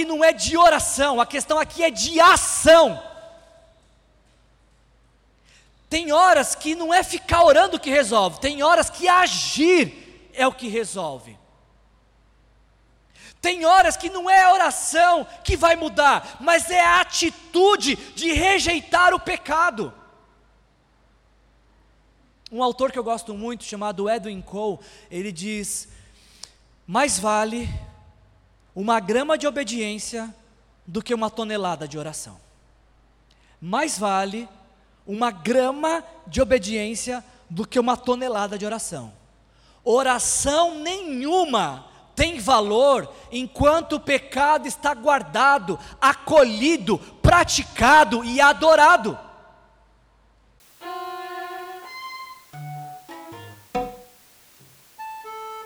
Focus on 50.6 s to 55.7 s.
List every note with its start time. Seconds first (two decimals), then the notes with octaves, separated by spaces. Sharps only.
50.81 F4 F#4
51.85 C6
52.53 D3 F#5
53.09 C#4 E4 A#5 B5
53.32 G#2 F4 A#4
53.75 B3
54.99 A5
55.25 A4